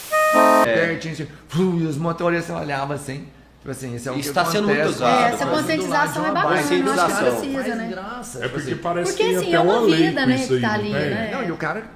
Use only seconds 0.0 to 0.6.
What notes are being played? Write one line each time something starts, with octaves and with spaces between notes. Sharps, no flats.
D#5
A3 C4 D#4